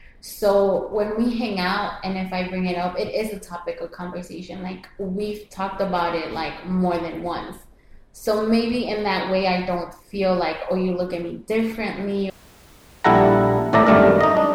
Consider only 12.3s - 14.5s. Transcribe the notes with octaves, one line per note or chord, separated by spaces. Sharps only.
A#1 G3 E4 A4 F#5 A#5
G#1 A2 A3 D5 E5 A#5
G#1 F#2 G3 A3 D4 A#4
D#4 D#5
D4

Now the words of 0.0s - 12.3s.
So when we hang out, and if I bring it up, it is a topic of conversation. Like we've talked about it like more than once. So maybe in that way, I don't feel like, oh, you look at me differently,